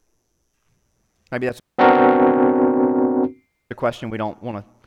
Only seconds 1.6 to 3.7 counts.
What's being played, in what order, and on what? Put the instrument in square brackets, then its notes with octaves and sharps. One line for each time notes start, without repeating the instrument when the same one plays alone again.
[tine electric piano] B3 C4 D4 F#4 A#4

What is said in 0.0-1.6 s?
Maybe that's